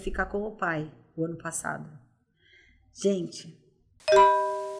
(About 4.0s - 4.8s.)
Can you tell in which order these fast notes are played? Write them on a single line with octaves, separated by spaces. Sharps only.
D#5 G4 B5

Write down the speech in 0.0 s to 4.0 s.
ficar com o pai o ano passado. Gente,